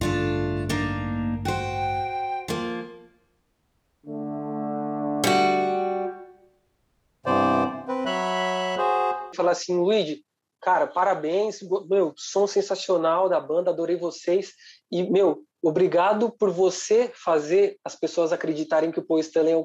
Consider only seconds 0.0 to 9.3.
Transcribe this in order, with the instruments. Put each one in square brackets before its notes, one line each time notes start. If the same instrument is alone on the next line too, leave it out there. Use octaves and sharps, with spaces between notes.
[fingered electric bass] A1 G2 D3 [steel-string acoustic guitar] A3 D4 F4
[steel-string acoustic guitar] A#3 D4 D#4
[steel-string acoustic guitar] F#4 C5 [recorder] G5
[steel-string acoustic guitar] F3 A#3
[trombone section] D3 A3
[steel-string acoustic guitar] G3 F#4
[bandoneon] G2 C3 E3 B3 C5 D5
C4 B4
F#3 C#5 E5 B5 F#6
F#4 G#4 C5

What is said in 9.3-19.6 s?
falar assim, Luigi, cara, parabéns, meu, som sensacional da banda, adorei vocês e meu, obrigado por você fazer as pessoas acreditarem que o Paul Stanley é um